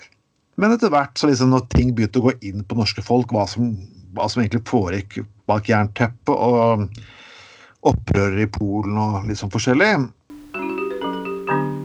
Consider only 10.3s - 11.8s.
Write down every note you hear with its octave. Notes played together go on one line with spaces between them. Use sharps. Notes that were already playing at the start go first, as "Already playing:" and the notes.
Already playing: D4
G3 C#4 E4 F#4
F#4
G4
B4
F#3 C#4 A4
A4
G4
D3 F#3 B3 D4 G4